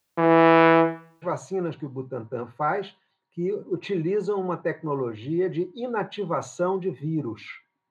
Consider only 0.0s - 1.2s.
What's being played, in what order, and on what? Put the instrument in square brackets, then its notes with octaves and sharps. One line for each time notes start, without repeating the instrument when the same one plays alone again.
[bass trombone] E3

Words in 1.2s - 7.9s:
vacinas que o Butantan faz, que utilizam uma tecnologia de inativação de vírus.